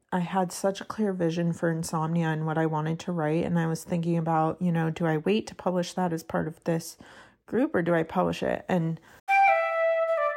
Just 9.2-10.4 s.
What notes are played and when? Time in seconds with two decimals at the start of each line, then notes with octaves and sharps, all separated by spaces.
9.28 G5
9.48 E5
10.08 E5
10.18 D5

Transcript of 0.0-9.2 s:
I had such a clear vision for insomnia and what I wanted to write. And I was thinking about, you know, do I wait to publish that as part of this group or do I publish it? And